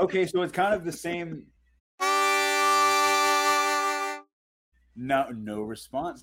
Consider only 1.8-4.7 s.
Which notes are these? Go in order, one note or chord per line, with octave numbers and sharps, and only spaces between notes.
D4 G4 D6